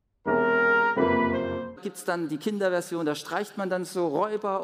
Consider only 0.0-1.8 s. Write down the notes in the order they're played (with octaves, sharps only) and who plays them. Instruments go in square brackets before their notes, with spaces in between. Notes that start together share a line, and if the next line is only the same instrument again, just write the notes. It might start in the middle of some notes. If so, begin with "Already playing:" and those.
[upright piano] E1 E2 C3 [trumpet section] A#4
[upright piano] F#1 F2 C3 F3 A#3 [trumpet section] B4
[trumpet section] C5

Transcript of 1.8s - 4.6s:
gibt es dann die Kinderversion, da streicht man dann so Räuber